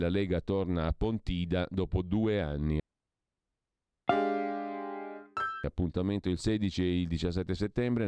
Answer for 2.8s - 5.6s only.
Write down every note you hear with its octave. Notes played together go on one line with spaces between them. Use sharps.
G#3 D4 G4 F5
E6 G6